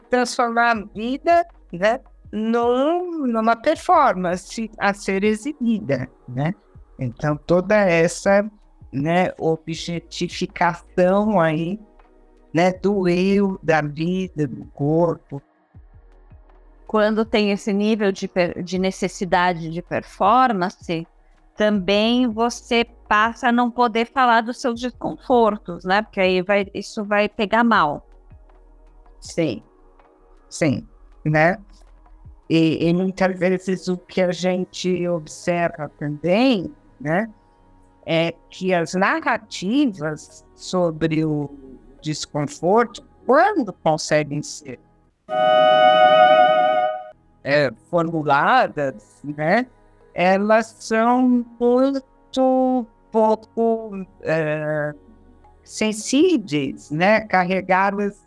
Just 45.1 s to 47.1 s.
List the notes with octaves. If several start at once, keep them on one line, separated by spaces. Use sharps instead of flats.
D#5 F#5